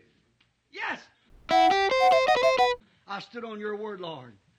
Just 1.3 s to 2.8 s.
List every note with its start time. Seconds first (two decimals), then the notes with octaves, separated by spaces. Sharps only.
1.51 E4 F#5
1.71 G4
1.91 C5
2.01 F#5
2.12 C5 E5
2.27 D#5 F#5
2.36 B4
2.43 C5 E5
2.58 B4 F#5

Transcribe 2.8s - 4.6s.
I stood on your word, Lord.